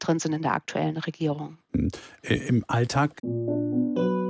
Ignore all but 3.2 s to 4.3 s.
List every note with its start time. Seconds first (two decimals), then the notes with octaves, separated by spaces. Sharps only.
3.23 A#2
3.48 D4
3.72 B3
3.96 F#3 B4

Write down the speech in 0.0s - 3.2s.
drin sind in der aktuellen Regierung. Regierung. Hm. Äh, Im Alltag